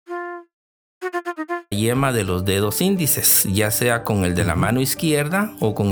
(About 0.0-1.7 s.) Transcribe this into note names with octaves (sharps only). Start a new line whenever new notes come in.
F4
F#4
F4
F4
D#4
F4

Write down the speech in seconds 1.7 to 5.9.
yema de los dedos índices, ya sea con el de la mano izquierda o con